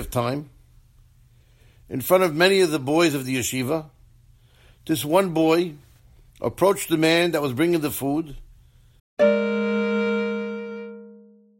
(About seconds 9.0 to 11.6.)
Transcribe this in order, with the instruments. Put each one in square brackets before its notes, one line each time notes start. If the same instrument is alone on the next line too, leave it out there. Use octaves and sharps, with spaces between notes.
[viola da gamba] G#3 A#4 [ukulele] D5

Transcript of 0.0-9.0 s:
of time, in front of many of the boys of the yeshiva, this one boy approached the man that was bringing the food